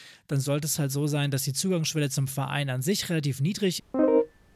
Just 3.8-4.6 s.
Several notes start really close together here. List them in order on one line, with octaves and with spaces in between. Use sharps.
C4 D#4 C5 A#4